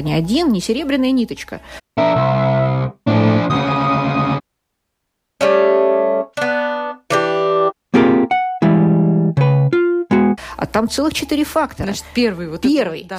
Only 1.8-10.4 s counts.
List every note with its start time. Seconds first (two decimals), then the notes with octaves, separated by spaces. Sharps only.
1.98 D4 A#4 E5
2.16 C2
3.07 A2 F3 D4
3.50 D2 C#3 D#6
5.41 G3 A3 C#4
6.37 B3 D4
7.10 E3 D4 G4
7.94 A#3 C4 F4 G4 G#4 A#4
8.31 F#5
8.62 E3 G3 G#3 E4
9.37 C#3 B4
9.73 F4
10.11 G#3 B3 F#4